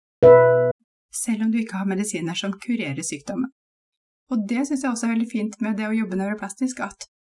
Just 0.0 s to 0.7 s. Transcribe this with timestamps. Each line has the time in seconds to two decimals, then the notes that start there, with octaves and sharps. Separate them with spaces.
0.23 B2 B4 E5